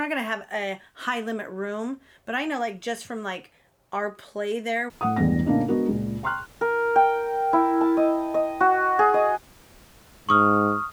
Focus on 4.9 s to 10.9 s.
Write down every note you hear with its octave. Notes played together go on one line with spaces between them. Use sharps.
A2 F#5 D#6
E1 A1 E2 G2 B3 A#6
A2 C#3 A#3 B3 D4 D#4
G#3 B3 D4 F#4 A#4
C#2 A#2
G5 A#5 C6 C#6 F6 F#6
A#4
G5
E4
A5
D#5
D#5
F#4
G#4
D#5
G#2 C#6 D#6 F6